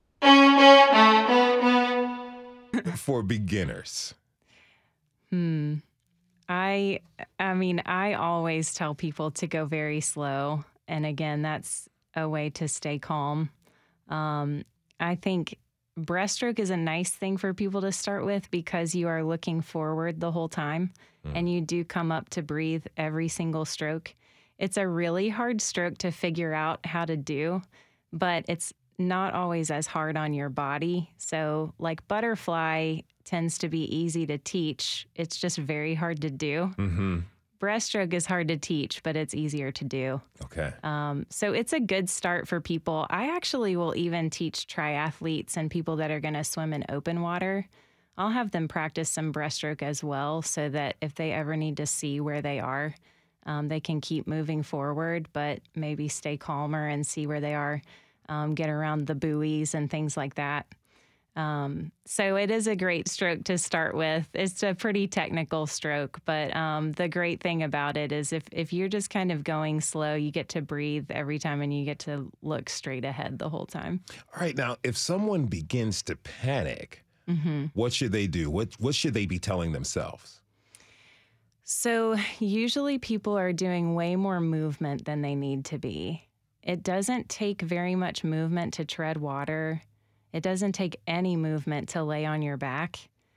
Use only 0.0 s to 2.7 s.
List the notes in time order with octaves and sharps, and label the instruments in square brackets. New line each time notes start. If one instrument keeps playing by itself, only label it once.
[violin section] C#4
C#4
A3
B3
B3